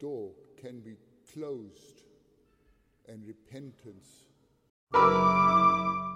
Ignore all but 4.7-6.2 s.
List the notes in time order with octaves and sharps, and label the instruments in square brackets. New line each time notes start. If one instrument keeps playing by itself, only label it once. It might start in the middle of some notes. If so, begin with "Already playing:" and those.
[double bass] F#1 E4 [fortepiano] A#4 B4 E6 [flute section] D6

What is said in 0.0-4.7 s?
door can be closed. And repentance